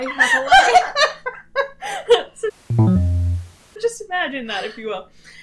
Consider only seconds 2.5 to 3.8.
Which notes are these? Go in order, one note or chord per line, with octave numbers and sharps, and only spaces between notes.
A#2
A2
F#3
F2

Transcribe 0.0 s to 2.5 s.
heavily. so